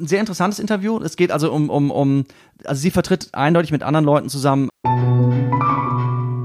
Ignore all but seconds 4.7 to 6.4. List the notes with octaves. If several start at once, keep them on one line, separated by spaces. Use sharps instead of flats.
B2 A5
B2
B3
C#3
C#3 B5
D6
C#3 C#6
B5
B2